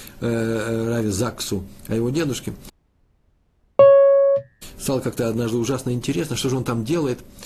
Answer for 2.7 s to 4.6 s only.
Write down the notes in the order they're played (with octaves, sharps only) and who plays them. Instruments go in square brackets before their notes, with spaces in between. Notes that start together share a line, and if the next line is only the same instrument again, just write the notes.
[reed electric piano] C#5